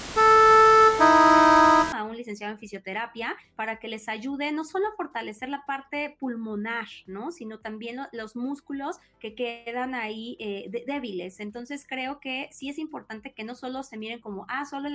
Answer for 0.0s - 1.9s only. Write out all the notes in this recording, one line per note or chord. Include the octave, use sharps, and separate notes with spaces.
A4
D#4 E4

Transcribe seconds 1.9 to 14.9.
A un licenciado en fisioterapia para que les ayude no solo a fortalecer la parte pulmonar, ¿no? Sino también los músculos que quedan ahí eh, débiles. Entonces creo que sí es importante que no solo se miren como, ah, solo el